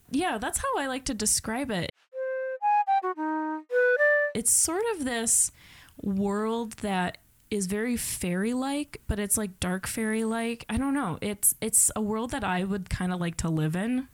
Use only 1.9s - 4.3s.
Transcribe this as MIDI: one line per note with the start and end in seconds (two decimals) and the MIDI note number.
2.14 2.55 72
2.61 2.81 80
2.87 2.98 79
3.03 3.12 66
3.17 3.56 63
3.71 3.96 71
3.98 4.25 74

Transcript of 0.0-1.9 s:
Yeah, that's how I like to describe it.